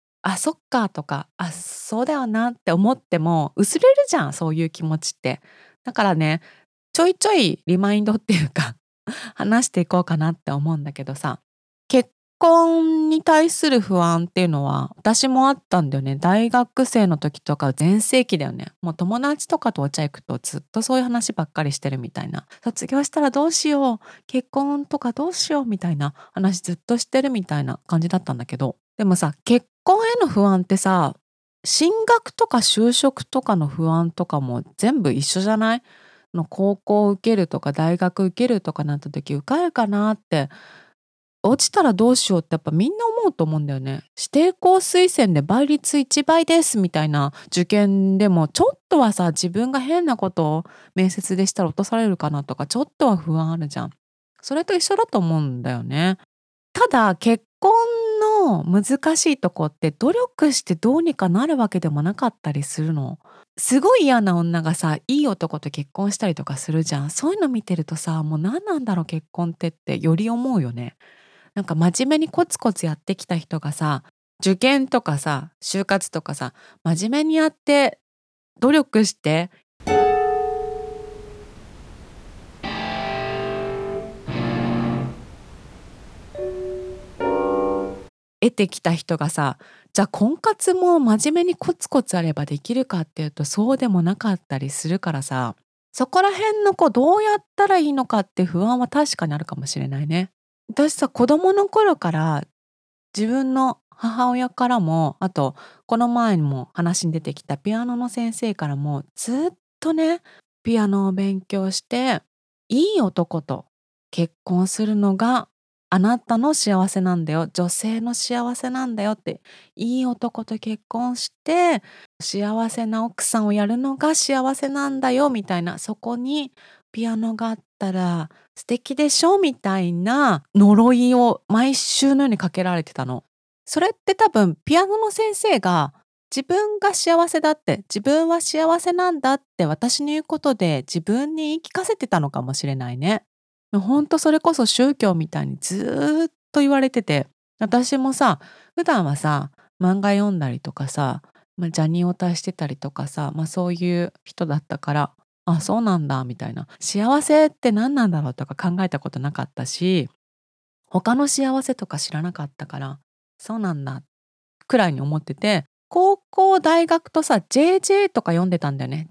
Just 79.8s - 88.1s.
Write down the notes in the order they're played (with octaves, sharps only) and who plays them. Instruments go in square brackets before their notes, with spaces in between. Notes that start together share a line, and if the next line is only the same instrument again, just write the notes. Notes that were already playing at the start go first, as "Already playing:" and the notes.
[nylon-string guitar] G#4 A4 F#5
[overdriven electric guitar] A3 G4
C2 A#2
[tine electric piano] F#4 D5
[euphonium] G2 [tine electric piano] C#4 F#4 A4 [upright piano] A#4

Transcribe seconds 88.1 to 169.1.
得てきた人がさじゃあ婚活も真面目にコツコツあればできるかっていうとそうでもなかったりするからさそこら辺の子どうやったらいいのかって不安は確かにあるかもしれないね。私さ子供の頃から自分の母親からもあとこの前にも話に出てきたピアノの先生からもずっとねピアノを勉強していい男と結婚するのがあなたの幸せなんだよ女性の幸せなんだよっていい男と結婚して幸せな奥さんをやるのが幸せなんだよみたいなそこにピアノがあったら素敵でしょみたいな呪いを毎週のようにかけられてたの。それって多分ピアノの先生が自分が幸せだって自分は幸せなんだって私に言うことで自分に言い聞かせてたのかもしれないね。ほんとそれこそ宗教みたいにずっと言われてて私もさ普段はさ漫画読んだりとかさ、まあ、ジャニオタしてたりとかさ、まあ、そういう人だったからあそうなんだみたいな幸せって何なんだろうとか考えたことなかったし他の幸せとか知らなかったからそうなんだ くらいに思ってて高校大学とさ JJ とか読んでたんだよね。